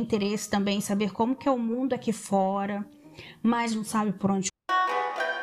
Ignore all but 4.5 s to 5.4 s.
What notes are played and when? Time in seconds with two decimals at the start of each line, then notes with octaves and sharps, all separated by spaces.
4.69 F#4
4.87 G3 G#3 B3
5.16 B3 F5 G5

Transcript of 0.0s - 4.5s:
interesse também em saber como que é o mundo aqui fora, mas não sabe por onde